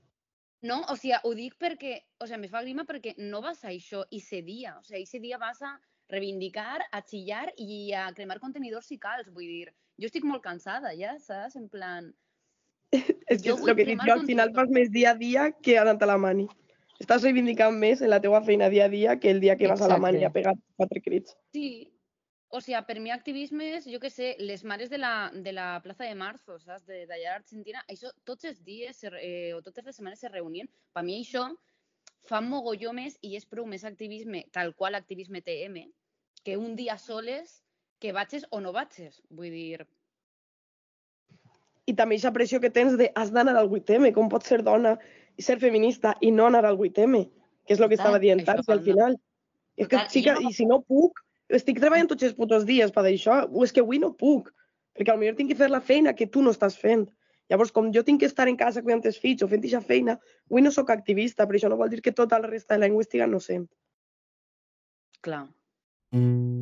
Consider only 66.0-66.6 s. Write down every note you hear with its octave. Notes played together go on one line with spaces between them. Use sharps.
B2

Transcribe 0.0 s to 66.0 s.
No, o sigui, ho dic perquè, o sigui, me fa grima perquè no vas a això i se dia, o sigui, ese dia vas a reivindicar, a xillar i a cremar contenidors si cals, vull dir, jo estic molt cansada ja, saps? En plan... és que el que dic jo, al final vas més dia a dia que anant a la mani. Estàs reivindicant més en la teua feina dia a dia que el dia que vas Exacte. a la mani a pegar quatre crits. Sí, o sigui, per mi activisme és, jo que sé, les mares de la, de la plaça de Marzo, saps, d'allà d'Argentina, això tots els dies eh, o totes les setmanes se reunien. Per mi això fa mogolló més i és prou més activisme, tal qual activisme TM, que un dia soles que vagis o no vagis. Vull dir... I també aquesta pressió que tens de has d'anar al 8M, com pots ser dona i ser feminista i no anar al 8M, que és el que estava dient Tarsi al final. És que, xica, no... i si no puc, estic treballant tots els putos dies per això, o és que avui no puc, perquè potser tinc que fer la feina que tu no estàs fent. Llavors, com jo tinc que estar en casa cuidant els fills o fent aquesta feina, avui no sóc activista, però això no vol dir que tota la resta de la estiga no sent. Clar.